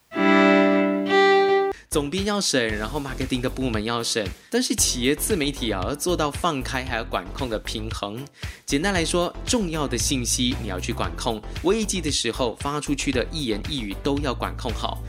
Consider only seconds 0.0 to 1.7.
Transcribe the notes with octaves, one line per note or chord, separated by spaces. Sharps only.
G3 D4 E4
G4